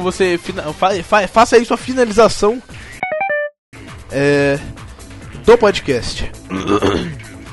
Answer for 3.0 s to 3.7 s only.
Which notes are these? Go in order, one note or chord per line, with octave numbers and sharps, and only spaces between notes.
F#5
D#5
G5
D5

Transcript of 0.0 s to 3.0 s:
você fina, fa, fa, faça aí sua finalização